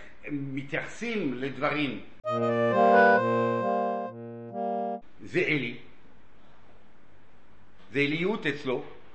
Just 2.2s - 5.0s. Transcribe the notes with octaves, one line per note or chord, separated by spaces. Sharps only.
A#2 D#5
D#5
D5
G3 A#3 C5
B4
A#2 C5
G3 A#3
A#2
G3 A#3